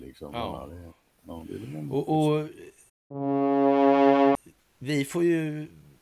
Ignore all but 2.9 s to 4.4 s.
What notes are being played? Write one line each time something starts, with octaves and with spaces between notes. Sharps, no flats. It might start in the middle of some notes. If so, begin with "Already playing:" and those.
C#3